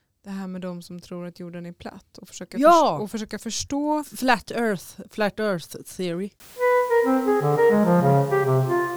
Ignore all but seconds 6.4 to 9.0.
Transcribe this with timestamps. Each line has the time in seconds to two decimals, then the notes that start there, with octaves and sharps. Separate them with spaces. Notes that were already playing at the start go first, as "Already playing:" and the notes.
6.59 B4
6.90 A#4
7.05 C4
7.26 G#4
7.42 D3
7.58 A#4
7.71 G#3
7.85 F3
8.02 C#3
8.31 G4
8.45 C3
8.67 F4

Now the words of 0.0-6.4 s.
det här med de som tror att jorden är platt och försöka, Ja! förs- och försöka förstå. Flat earth, flat earth theory.